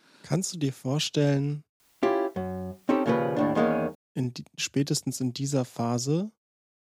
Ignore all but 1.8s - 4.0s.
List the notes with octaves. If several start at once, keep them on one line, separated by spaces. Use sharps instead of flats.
C#4 E4 F4 G4
F#2
C4 C#4 D#4 G4 A4
D#2 A#2 C#3 F3 B4
D#2 A2 D4
E2 D#3 G#3 A#3 C#4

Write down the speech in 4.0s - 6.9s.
in die, spätestens in dieser Phase